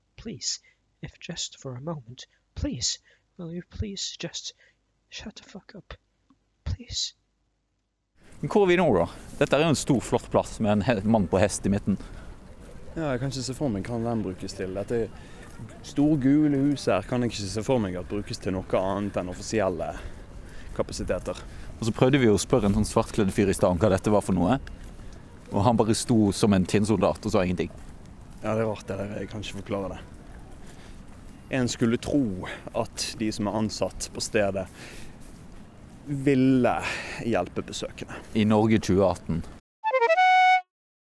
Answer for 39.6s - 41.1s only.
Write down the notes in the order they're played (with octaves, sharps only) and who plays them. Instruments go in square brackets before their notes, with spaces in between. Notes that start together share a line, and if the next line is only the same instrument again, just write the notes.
[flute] A5
C5
A#4
E5
F#5